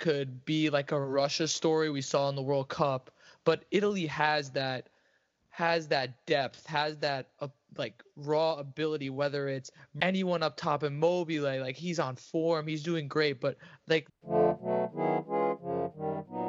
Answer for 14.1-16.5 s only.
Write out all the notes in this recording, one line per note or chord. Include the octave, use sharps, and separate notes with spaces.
F2 D3 F3 A3
B2 F#3 A3
D#3 F#3 B3 E4 G#4
E3 G#3 C#4 F4 G#4
F#2 C#3 F3
F#2 D#3 G3
A#2 F#3 B3 D#4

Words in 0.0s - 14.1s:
could be like a Russia story we saw in the World Cup, but Italy has that has that depth, has that uh, like raw ability, whether it's anyone up top Immobile, like he's on form, he's doing great, but like